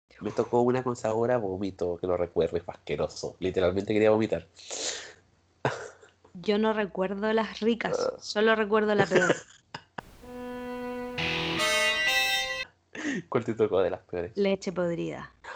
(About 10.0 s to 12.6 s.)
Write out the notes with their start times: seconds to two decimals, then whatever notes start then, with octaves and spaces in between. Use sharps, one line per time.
10.26 B3
11.18 E2 B2
11.59 A3 D#4 D#5 B6 F7
12.08 C5 G5